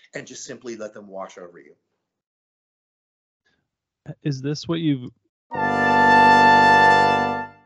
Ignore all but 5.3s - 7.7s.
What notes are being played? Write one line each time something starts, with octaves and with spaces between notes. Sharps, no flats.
G1 A#3 B3 D5 F5 A5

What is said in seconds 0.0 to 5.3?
and just simply let them wash over you. Is this what you